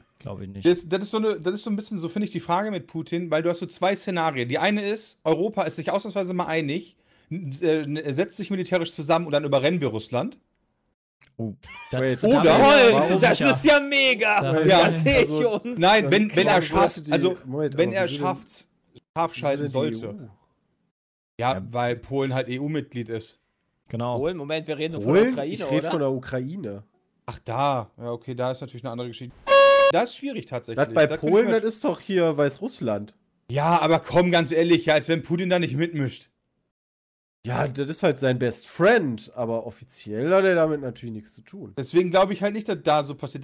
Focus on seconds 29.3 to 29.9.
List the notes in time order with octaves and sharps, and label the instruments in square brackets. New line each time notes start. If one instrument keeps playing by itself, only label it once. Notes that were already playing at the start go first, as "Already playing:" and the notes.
[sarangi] C#5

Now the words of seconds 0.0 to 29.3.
Glaube ich nicht. das, das, ist so eine, das ist so ein bisschen so, finde ich, die Frage mit Putin, weil du hast so zwei Szenarien. Die eine ist, Europa ist sich ausnahmsweise mal einig, äh, setzt sich militärisch zusammen und dann überrennen wir Russland. Oh, das, Wait, mir Toll, das ist ja mega. Da- Ja, das sehe ich also- uns. Nein, wenn, wenn er schafft, also Moment, wenn er schafft, scharf schalten sollte. EU? Ja, Ja. weil Polen halt EU-Mitglied ist. Genau. Polen, Moment, wir reden von der Polen? Ukraine, Ich rede oder? von der Ukraine. Ach, da. Ja, okay, da ist natürlich eine andere Geschichte.